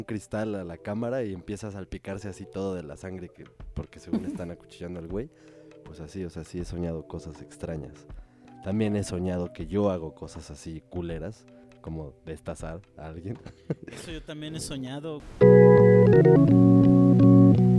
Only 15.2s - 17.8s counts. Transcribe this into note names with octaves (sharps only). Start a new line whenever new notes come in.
B2 F#3 G#4 B4
A#2 F#3
G#4
C#3 E3 F#4 A#4
F#4 A#4
C#4
A#2 F#3 C#4
B2 F#3
A#2 F#3 C#4
B2 F#3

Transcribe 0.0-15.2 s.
cristal a la cámara y empieza a salpicarse así todo de la sangre que porque según están acuchillando al güey. Pues así, o sea, sí he soñado cosas extrañas. También he soñado que yo hago cosas así culeras, como destazar a alguien. Eso yo también he soñado,